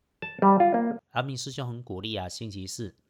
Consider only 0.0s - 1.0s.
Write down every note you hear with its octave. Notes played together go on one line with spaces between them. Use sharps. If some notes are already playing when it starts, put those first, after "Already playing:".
A5
G3
F4
A#3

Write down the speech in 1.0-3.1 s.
阿明师兄很鼓励啊，星期四。